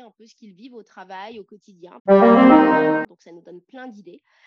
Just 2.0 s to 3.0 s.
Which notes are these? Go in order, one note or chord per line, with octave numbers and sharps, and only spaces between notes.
G3
A#3
C4
D#3 D#4
D#3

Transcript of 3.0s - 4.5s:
Donc, ça nous donne plein d'idées.